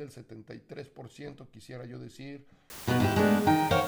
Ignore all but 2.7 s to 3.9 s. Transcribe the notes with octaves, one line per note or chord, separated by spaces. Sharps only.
B2 B3 D#4 F#4 B4
G#2 E4 G4
G#3 A3 B3 D4
D#3 D#4 G5
A#4 C5 C#5 F5 F#5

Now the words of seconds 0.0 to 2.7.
del 73%, quisiera yo decir,